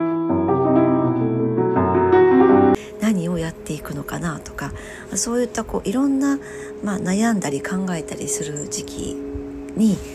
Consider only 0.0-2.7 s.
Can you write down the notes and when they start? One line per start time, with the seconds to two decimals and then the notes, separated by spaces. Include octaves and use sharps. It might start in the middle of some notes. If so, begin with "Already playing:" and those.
Already playing: E3 E4
0.11 E3
0.29 F#2
0.48 C3 G4
0.65 C4 D#4
0.76 E4
0.84 C4
1.03 B2
1.21 A3
1.39 A3
1.57 F#3
1.76 F#2
1.94 F#3
2.12 E3 F#4
2.31 C4
2.40 G4
2.49 G2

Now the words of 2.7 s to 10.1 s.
何をやっていくのかなとかそういったこういろんな、まあ、悩んだり考えたりする時期に